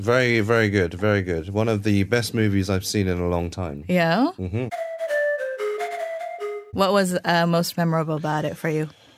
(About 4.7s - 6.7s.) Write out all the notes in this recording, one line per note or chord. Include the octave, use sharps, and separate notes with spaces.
F5
E5
E5
D5
C5
G#4
F5
F5
E5
F5
G#4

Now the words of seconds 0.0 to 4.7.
Very, very good. Very good. One of the best movies I've seen in a long time. Yeah. Mhm.